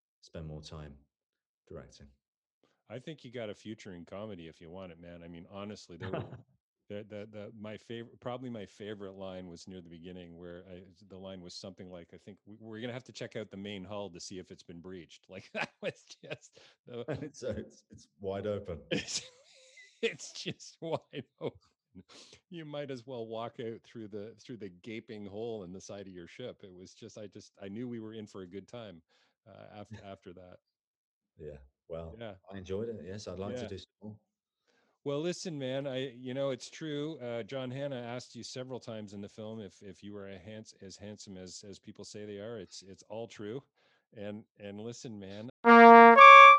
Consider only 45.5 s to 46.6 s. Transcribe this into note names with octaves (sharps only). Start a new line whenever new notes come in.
A#3
C#5 D6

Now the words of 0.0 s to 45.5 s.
spend more time directing I think you got a future in comedy if you want it, man. I mean, honestly, there were, the, the the my favorite, probably my favorite line was near the beginning where I, the line was something like, "I think we, are gonna have to check out the main hull to see if it's been breached." Like that was just the, it's, it's it's wide open. It's, it's just wide open. You might as well walk out through the through the gaping hole in the side of your ship. It was just, I just, I knew we were in for a good time uh, after after that. Yeah. Well, yeah, I enjoyed it. Yes, I'd like yeah. to do some more. Well, listen, man. I, you know, it's true. Uh, John Hannah asked you several times in the film if if you were a hands, as handsome as as people say they are. It's it's all true. And and listen, man.